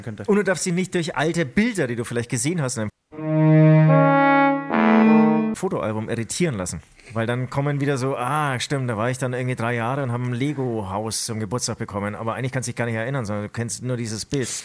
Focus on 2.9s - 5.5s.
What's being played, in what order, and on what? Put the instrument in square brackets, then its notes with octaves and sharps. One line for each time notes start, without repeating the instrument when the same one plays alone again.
[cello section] D#3
[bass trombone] C#4
[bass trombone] E2 [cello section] A3
[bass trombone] D#3